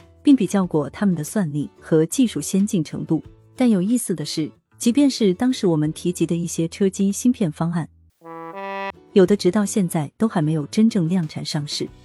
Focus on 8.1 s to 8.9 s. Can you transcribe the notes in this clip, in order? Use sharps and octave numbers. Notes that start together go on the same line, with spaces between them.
E3
G3